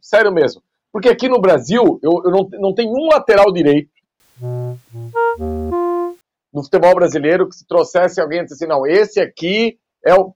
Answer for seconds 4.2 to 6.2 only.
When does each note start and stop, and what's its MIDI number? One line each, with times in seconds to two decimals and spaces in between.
4.39 4.72 47
4.91 5.08 46
5.15 5.31 70
5.36 5.67 39
5.71 6.08 65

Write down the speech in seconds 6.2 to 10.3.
no futebol brasileiro que se trouxesse alguém e disse assim, não, esse aqui é o.